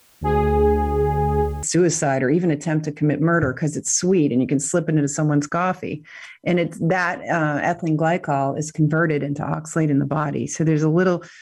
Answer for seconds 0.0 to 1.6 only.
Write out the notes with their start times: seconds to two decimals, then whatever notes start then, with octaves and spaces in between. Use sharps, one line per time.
0.21 D2 G#4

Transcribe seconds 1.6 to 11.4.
suicide or even attempt to commit murder because it's sweet and you can slip it into someone's coffee, and it's that uh, ethylene glycol is converted into oxalate in the body. So there's a little